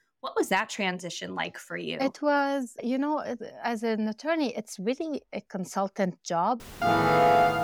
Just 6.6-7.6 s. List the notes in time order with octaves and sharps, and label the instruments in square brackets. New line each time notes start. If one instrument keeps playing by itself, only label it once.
[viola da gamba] A2 D#3 E3 [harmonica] A3 B3 G#4 [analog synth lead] F5